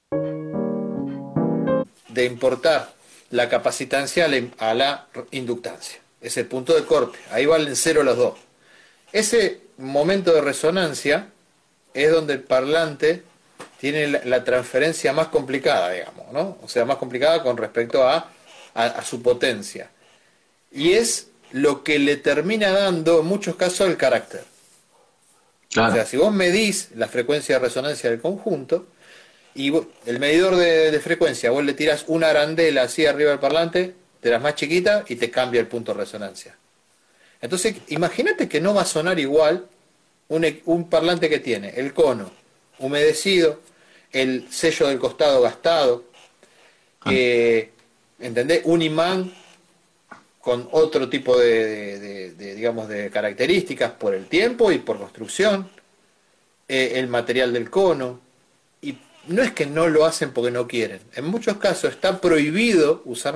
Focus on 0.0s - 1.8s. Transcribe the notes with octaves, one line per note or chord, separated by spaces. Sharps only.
D#3 C#5
G3 A#3
C#3
E3 G3 A#3 C#4
C5